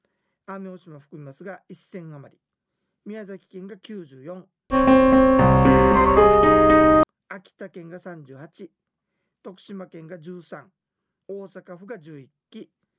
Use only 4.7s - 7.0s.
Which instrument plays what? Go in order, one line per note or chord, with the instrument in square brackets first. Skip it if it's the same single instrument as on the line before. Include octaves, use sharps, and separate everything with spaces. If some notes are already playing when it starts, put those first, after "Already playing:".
Already playing: [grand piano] C4 [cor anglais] C#5
[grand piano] C4
C4
C2
C3
[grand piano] G3 [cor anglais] C5
[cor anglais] C#5
[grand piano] G#4 [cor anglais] D#5
[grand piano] D#4
D#4